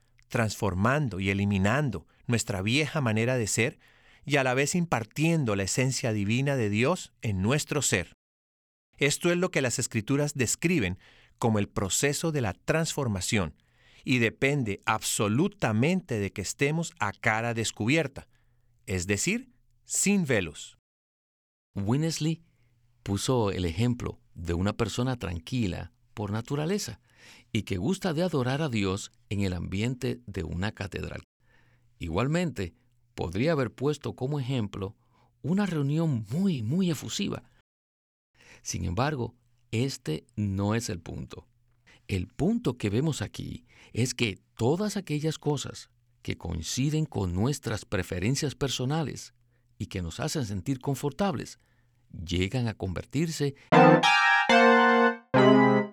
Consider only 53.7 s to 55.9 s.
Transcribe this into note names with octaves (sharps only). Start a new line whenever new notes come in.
D#3 F3 B3 C4 A5
G5 G#5 A#5 D6 E6 F6
A#3 C5 F#5 A5
C3 G#3 B5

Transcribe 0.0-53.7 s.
transformando y eliminando nuestra vieja manera de ser y a la vez impartiendo la esencia divina de Dios en nuestro ser. Esto es lo que las escrituras describen como el proceso de la transformación y depende absolutamente de que estemos a cara descubierta, es decir, sin velos. Winnesley puso el ejemplo de una persona tranquila por naturaleza y que gusta de adorar a Dios en el ambiente de una catedral. Igualmente, podría haber puesto como ejemplo una reunión muy, muy efusiva. Sin embargo, este no es el punto. El punto que vemos aquí es que todas aquellas cosas que coinciden con nuestras preferencias personales y que nos hacen sentir confortables, llegan a convertirse